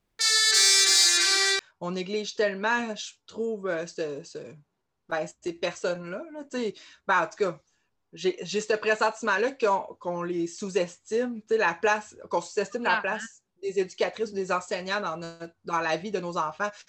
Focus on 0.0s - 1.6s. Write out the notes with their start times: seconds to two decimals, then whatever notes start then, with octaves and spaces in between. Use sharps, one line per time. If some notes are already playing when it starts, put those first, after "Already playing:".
0.20 A4
0.53 G4
0.86 F4
1.20 G4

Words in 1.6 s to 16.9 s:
On néglige tellement, je trouve, euh, ce, ben, ces personnes-là. Là, ben, en tout cas, j'ai ce pressentiment-là qu'on les sous-estime, la place, qu'on sous-estime la place des éducatrices ou des enseignants dans, dans la vie de nos enfants.